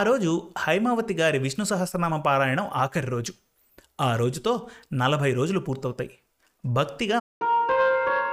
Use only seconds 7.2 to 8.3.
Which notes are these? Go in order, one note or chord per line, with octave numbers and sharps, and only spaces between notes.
A#4
C5
C#5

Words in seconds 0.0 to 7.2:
రోజు హైమావతి గారి విష్ణు సహస్రనామ పారాయణం ఆఖరి రోజు. ఆ రోజుతో నలభై రోజులు పూర్తవుతాయి. భక్తిగా